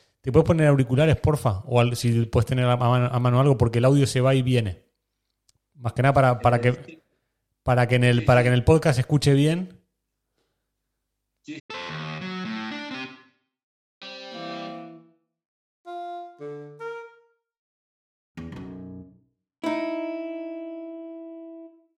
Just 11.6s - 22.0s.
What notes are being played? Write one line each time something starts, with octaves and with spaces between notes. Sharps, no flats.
A4 C5
D#2
F#3
A2
D4
C4 G4
G3 C4
E3 A#3
F4
D3
A#4
E2
B1 F#2
D#4 E4